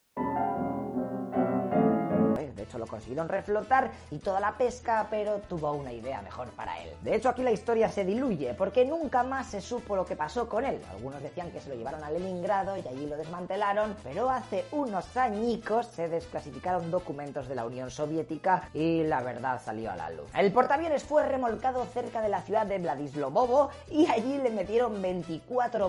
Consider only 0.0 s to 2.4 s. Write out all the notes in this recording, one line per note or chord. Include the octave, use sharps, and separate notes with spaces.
E2 B2 G#3 C#4 A5 B5
F5 G5
E2 B2 G#3 C#4
B2 G3 C4
B2 G3 C4 E5 F#5
G#2 E3 A3 C#4 D#5 F5
G#2 E3 A3 C#4 C#5 D#5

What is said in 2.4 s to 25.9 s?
¿eh? De hecho, lo consiguieron reflotar y toda la pesca, pero tuvo una idea mejor para él. De hecho, aquí la historia se diluye, porque nunca más se supo lo que pasó con él. Algunos decían que se lo llevaron a Leningrado y allí lo desmantelaron, pero hace unos añicos se desclasificaron documentos de la Unión Soviética y la verdad salió a la luz. El portaaviones fue remolcado cerca de la ciudad de Vladislovovo y allí le metieron 24